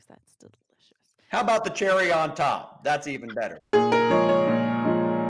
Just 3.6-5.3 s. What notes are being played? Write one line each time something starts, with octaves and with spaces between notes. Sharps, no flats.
A#2 G#4
A#4
F3 G#3 C#5
C#5
A#2
F3 G#3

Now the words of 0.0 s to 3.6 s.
That's delicious. How about the cherry on top? That's even better.